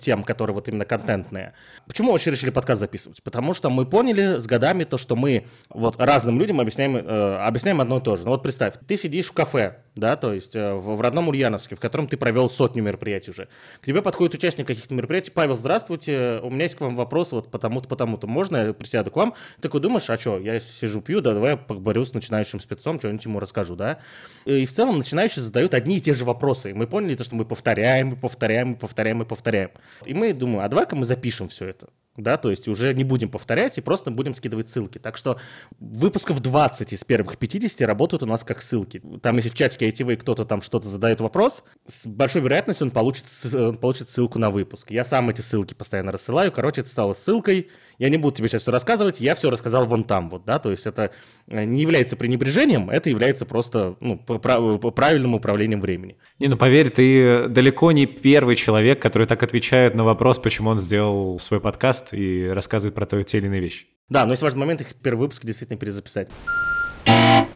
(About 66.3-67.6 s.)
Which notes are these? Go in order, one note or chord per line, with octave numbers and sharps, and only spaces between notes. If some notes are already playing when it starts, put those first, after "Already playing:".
F6
A#2 C#4 E4 G5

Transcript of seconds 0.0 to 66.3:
тем, которые вот именно контентные, почему вообще решили подкаст записывать? Потому что мы поняли с годами то, что мы вот разным людям объясняем, э, объясняем одно и то же. Ну вот представь, ты сидишь в кафе, да, то есть э, в, родном Ульяновске, в котором ты провел сотню мероприятий уже. К тебе подходит участник каких-то мероприятий, Павел, здравствуйте, у меня есть к вам вопрос вот потому-то, потому-то, можно я присяду к вам? Ты такой думаешь, а что, я сижу, пью, да, давай я поговорю с начинающим спецом, что-нибудь ему расскажу, да? И в целом начинающие задают одни и те же вопросы. Мы поняли то, что мы повторяем, и повторяем, и повторяем, и повторяем. И мы думаем, а давай-ка мы запишем все это да, то есть уже не будем повторять и просто будем скидывать ссылки. Так что выпусков 20 из первых 50 работают у нас как ссылки. Там, если в чатике ITV кто-то там что-то задает вопрос, с большой вероятностью он получит, он получит ссылку на выпуск. Я сам эти ссылки постоянно рассылаю, короче, это стало ссылкой. Я не буду тебе сейчас все рассказывать, я все рассказал вон там, вот, да, то есть это э, не является пренебрежением, это является просто ну, правильным управлением времени. Не, ну поверь, ты далеко не первый человек, который так отвечает на вопрос, почему он сделал свой подкаст и рассказывает про те или иные вещи. Да, но есть важный момент, их первый выпуск действительно перезаписать